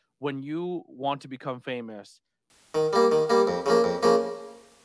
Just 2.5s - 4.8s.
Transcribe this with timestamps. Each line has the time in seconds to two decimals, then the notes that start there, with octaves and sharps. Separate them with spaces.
2.75 D#3
2.93 G3 A#3
3.12 D#3
3.30 G3 A#3
3.47 F2
3.66 C#3 F3 A#3
3.84 F2
4.03 C#3 F3 A#3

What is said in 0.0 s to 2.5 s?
when you want to become famous,